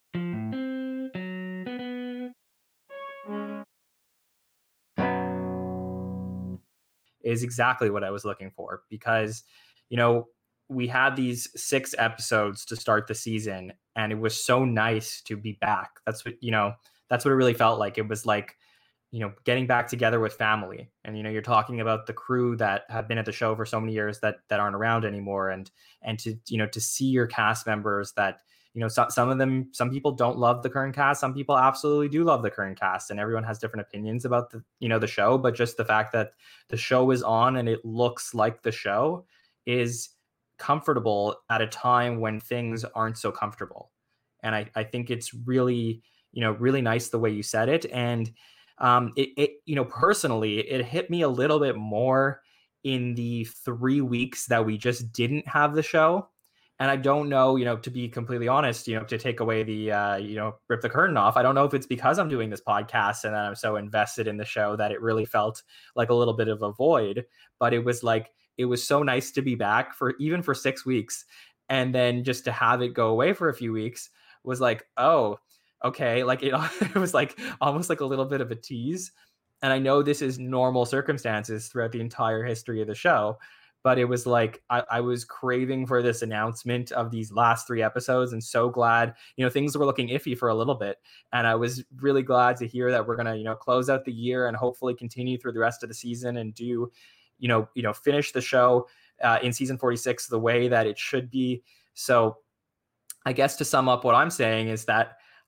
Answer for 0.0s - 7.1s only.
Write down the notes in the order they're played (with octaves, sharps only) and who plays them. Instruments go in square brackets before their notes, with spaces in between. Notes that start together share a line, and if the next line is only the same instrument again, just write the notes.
[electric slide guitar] F3
A2
C4
F#3
B3
B3
[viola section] C#5
G#3 C#4
[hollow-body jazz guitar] F#2 B2 D3 F#3 B3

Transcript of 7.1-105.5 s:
is exactly what I was looking for because, you know, we had these six episodes to start the season and it was so nice to be back. That's what, you know, that's what it really felt like. It was like, you know, getting back together with family. And, you know, you're talking about the crew that have been at the show for so many years that that aren't around anymore. And and to, you know, to see your cast members that you know, so, some of them, some people don't love the current cast. Some people absolutely do love the current cast, and everyone has different opinions about the, you know, the show. But just the fact that the show is on and it looks like the show is comfortable at a time when things aren't so comfortable. And I, I think it's really, you know, really nice the way you said it. And um, it, it, you know, personally, it hit me a little bit more in the three weeks that we just didn't have the show and I don't know, you know, to be completely honest, you know, to take away the, uh, you know, rip the curtain off. I don't know if it's because I'm doing this podcast and I'm so invested in the show that it really felt like a little bit of a void. But it was like, it was so nice to be back for even for six weeks. And then just to have it go away for a few weeks was like, oh, okay. Like it, it was like almost like a little bit of a tease. And I know this is normal circumstances throughout the entire history of the show but it was like I, I, was craving for this announcement of these last three episodes and so glad you know things were looking iffy for a little bit. And i was really glad to hear that we're gonna you know close out the year and hopefully continue through the rest of the season and do you know you know finish the show uh, in season 46 the way that it should be. So i guess to sum up what i'm saying is that